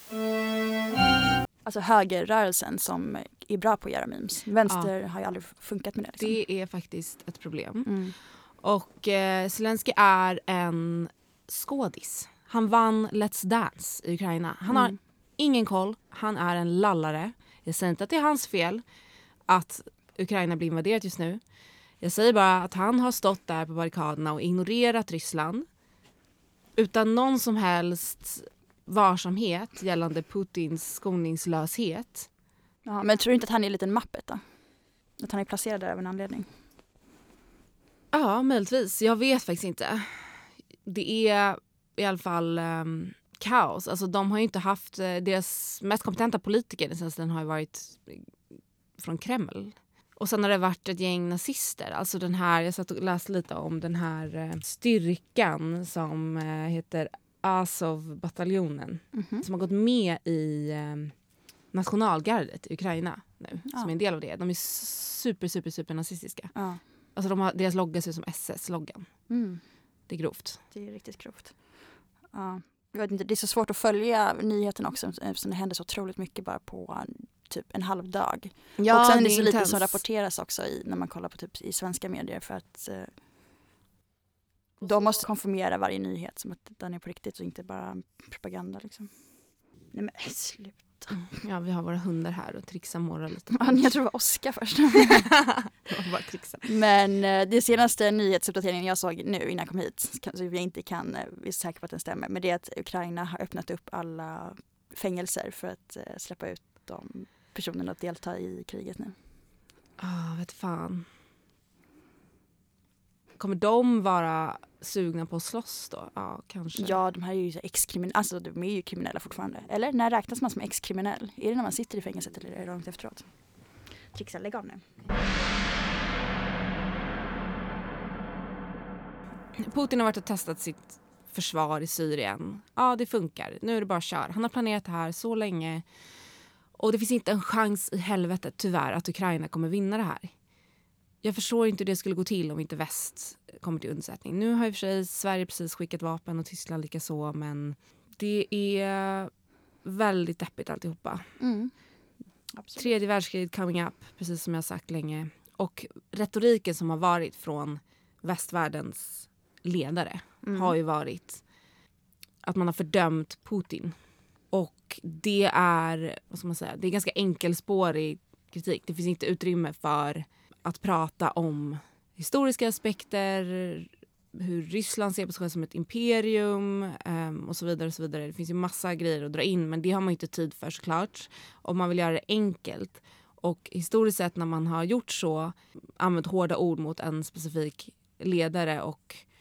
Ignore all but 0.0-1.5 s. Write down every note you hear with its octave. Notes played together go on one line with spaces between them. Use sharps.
A3 E5
B1 F#2 C4 F#5 G5 F6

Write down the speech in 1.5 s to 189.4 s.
alltså, högerrörelsen som är bra på att göra memes. Vänster har ju aldrig funkat med det. Liksom. Det är faktiskt ett problem. Mm. Och eh, Zelensky är en skådis. Han vann Let's Dance i Ukraina. Han har Mm. ingen koll. Han är en lallare. Jag säger inte att det är hans fel att Ukraina blir invaderat just nu. Jag säger bara att han har stått där på barrikaderna och ignorerat Ryssland utan någon som helst varsamhet gällande Putins skoningslöshet. Ja, men tror du inte att han är en liten mappet då? Att han är placerad där av en anledning? Ja, möjligtvis. Jag vet faktiskt inte. Det är i alla fall um, kaos. Alltså, de har ju inte haft... eh, Deras mest kompetenta politiker den senaste tiden har varit från Kreml. Och sen har det varit ett gäng nazister. Alltså den här, jag satt och läste lite om den här eh, styrkan som eh, heter Azov-bataljonen. Mhm. Som har gått med i eh, nationalgardet i Ukraina nu. Ja. Som är en del av det. De är super, super, super nazistiska. Ja. Alltså de har, deras logga ser ut som SS-loggan. Mm. Det är grovt. Det är riktigt grovt. Ja. Jag vet inte, det är så svårt att följa nyheterna också eftersom det händer så otroligt mycket bara på typ en halv dag. Ja, och sen är det det är så lite intens. som rapporteras också i, när man kollar på typ i svenska medier för att eh, de måste konfirmera varje nyhet som att den är på riktigt och inte bara propaganda liksom. Nej men äh, sluta. Ja, vi har våra hundar här och trixar morrar lite. Ja, Jag tror det var Oskar först. Bara trixa. Men eh, det senaste nyhetsuppdateringen jag såg nu innan jag kom hit, så jag inte kan eh, vara säker på att den stämmer, men det är att Ukraina har öppnat upp alla fängelser för att eh, släppa ut de personerna att delta i kriget nu. Ah, vet fan. Kommer de vara sugna på att slåss då? Ja, kanske. Ja, de här är ju ex-kriminella, alltså de är ju kriminella fortfarande. Eller när räknas man som ex-kriminell? Är det när man sitter i fängelset eller är det långt efteråt? Trixa, lägg av nu. Putin har varit och testat sitt försvar i Syrien. Ja, det funkar. Nu är det bara kör. Han har planerat det här så länge. Och det finns inte en chans i helvetet, tyvärr, att Ukraina kommer vinna det här. Jag förstår inte hur det skulle gå till om inte väst kommer till undsättning. Nu har i och för sig Sverige precis skickat vapen och Tyskland lika så, men det är väldigt deppigt alltihopa. Mm. Absolut. Tredje världskriget coming up, precis som jag sagt länge. Och retoriken som har varit från västvärldens ledare Mm. har ju varit att man har fördömt Putin. Och det är, vad ska man säga, det är ganska enkelspårig kritik. Det finns inte utrymme för att prata om historiska aspekter, hur Ryssland ser på sig själv som ett imperium ehm, och så vidare. och så vidare. Det finns ju massa grejer att dra in men det har man inte tid för såklart. Om man vill göra det enkelt. Och historiskt sett när man har gjort så, använt hårda ord mot en specifik ledare och